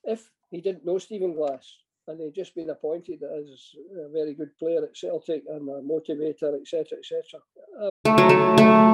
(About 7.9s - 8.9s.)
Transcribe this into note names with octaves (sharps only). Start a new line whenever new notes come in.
A3
F#3
A3
A3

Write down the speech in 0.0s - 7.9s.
if he didn't know Stephen Glass and he'd just been appointed as a very good player at Celtic and a motivator, etc., etc., I